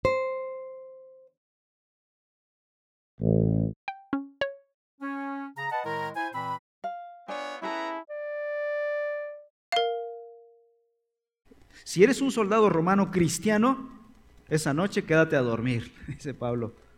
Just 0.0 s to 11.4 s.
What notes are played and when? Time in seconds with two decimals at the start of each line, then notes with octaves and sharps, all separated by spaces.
0.05 C5
3.20 A1
3.88 G5
4.13 C#4
4.41 C#5
5.01 C#4
5.58 C#3 A#5
5.72 B4 D#5 F#5 A5
5.85 A2 D#3 G#3 E4 A#4 A#5
6.15 E4 C5 G#5
6.34 A#2 E3 C4 B5
6.84 F5
7.28 B3 D4 F4 C#5 G#5
7.62 B3 C#4 E4 G#4 A4 B4 A#5
8.10 D5
9.72 A#4 F5